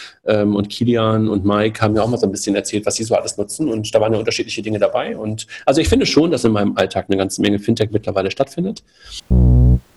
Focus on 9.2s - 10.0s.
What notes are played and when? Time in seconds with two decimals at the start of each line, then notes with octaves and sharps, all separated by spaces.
9.30 B1